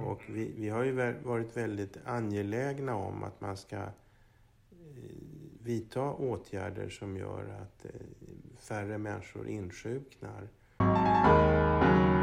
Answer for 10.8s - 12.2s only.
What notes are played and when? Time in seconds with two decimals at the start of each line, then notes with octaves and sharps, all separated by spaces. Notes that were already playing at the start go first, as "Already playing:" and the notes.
Already playing: G#1 G#2 F#3 C#6
10.95 A5
11.06 G#5
11.15 A5
11.24 D#2 D#3 G#3 B5
11.81 D#2 C#3 F#3 C#4